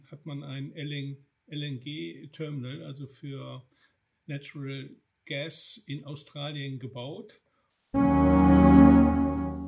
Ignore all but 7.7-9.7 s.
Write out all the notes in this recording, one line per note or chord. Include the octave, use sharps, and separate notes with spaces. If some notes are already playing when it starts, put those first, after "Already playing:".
D#2 D#3 F#3 A#3 C#4